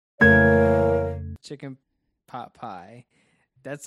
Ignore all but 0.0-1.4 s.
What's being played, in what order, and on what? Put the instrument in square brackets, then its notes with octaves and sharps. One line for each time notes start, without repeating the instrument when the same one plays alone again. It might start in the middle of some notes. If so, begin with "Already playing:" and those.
[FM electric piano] F2 C#3 A3 [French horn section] E3 A#3 C#5 [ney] A#4 [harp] G#6